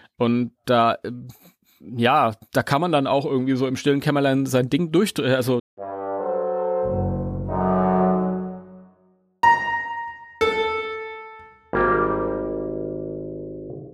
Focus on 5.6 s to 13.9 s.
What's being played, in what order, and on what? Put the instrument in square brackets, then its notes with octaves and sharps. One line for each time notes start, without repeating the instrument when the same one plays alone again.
[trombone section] G2
F#3 A4 C5
[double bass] F#1
[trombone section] F#2 D3 D#4 [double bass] F#3
[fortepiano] A#5
A4
[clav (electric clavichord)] G#1 G3 A#3 G5